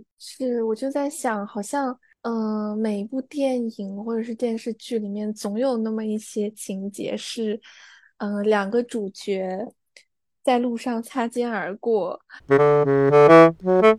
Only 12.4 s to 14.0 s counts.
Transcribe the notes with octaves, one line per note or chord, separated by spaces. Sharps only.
C#3
D3
C#3
D3
E3
F#3
A3